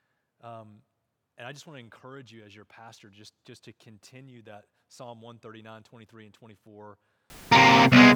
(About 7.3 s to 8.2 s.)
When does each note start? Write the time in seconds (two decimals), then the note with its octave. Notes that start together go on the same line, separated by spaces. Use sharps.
7.52 C3 A#3
7.92 C2 G#3 B3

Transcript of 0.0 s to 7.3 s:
Um, and I just want to encourage you as your pastor just, just to continue that Psalm 139, 23, and 24